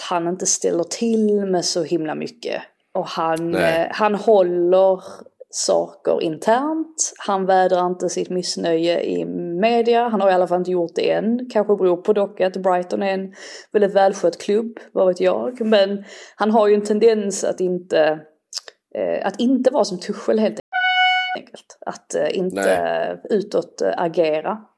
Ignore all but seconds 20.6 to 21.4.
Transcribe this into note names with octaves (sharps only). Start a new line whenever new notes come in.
F#5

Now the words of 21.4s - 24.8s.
enkelt. Att eh, inte Nej. utåt eh, agera